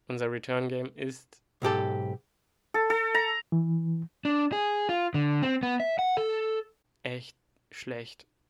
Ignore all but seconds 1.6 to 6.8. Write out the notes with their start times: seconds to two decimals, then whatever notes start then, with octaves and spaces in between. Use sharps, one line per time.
1.62 B1 G#2 G4 A4
2.74 A4
2.90 A4
3.15 A#5
3.52 E3
4.25 D4
4.52 G#4
4.89 F4
5.14 D3
5.42 C4
5.63 B3
5.80 E5
5.99 F#5
6.17 A4